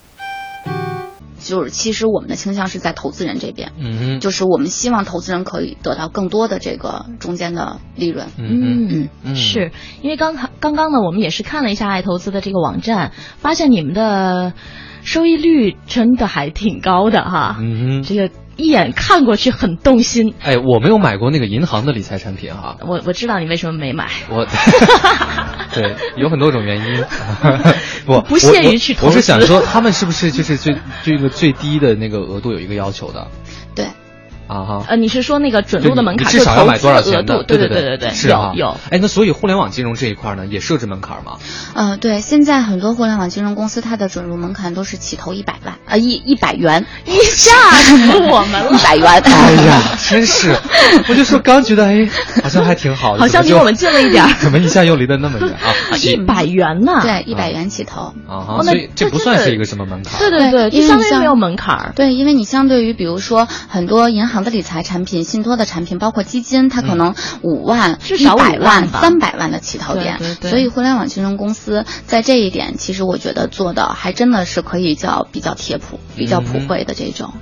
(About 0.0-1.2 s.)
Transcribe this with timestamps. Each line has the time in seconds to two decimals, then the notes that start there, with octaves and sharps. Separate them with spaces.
0.19 G5
0.66 A2 D3 E3 F#4 G4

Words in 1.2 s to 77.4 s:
就是其实我们的倾向是在投资人这边，嗯哼，就是我们希望投资人可以得到更多的这个中间的利润。嗯。嗯，嗯是因为刚刚刚呢，我们也是看了一下爱投资的这个网站，发现你们的收益率真的还挺高的哈。嗯哼，这个一眼看过去很动心。哎，我没有买过那个银行的理财产品哈，我我知道你为什么没买，我，对，有很多种原因，不不限于去投资我我是想说，他们是不是就是最这个最低的那个额度有一个要求的？对，啊哈？呃，你是说那个准入的门槛，至少要买多少？钱的？对对对对对，是啊有有。哎，那所以互联网金融这一块呢，也设置门槛吗？呃，对，现在很多互联网金融公司它的准入门槛都是起投一百万，呃，一一百元， 一下死我们了一。百元。哎呀，真是，我就说刚觉得哎，好像还挺好的，好像离我们近了一点儿怎么一下又离得那么远啊？一百元呢？对，一百元起投。啊所以这不算是一个什么门槛。对对对，因为于没有门槛儿。对，因为你相对于比如说很多银行的理财产品、信托的产品，包括基金，它可能五万、至少一百万三百万的起投点。对对对所以互联网金融公司在这一点，其实我觉得做的还真的是可以叫比较贴谱、比较普惠的这种。